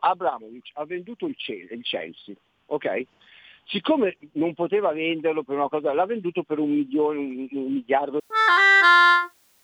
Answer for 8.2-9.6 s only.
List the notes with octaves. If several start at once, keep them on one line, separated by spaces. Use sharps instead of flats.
A4
F4
G4
F4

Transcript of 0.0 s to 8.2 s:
Abramovic ha venduto il Chelsea, ok? Siccome non poteva venderlo per una cosa, l'ha venduto per un, milione, un, un miliardo